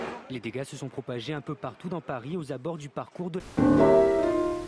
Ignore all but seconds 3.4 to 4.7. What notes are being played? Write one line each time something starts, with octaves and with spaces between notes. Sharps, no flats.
D#1 C4 D4
E4 G4 A#4 C#5 E5 A#5
D#4 F4